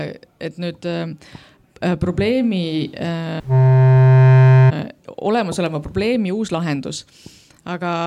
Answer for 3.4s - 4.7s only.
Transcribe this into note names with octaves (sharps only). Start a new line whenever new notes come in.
C3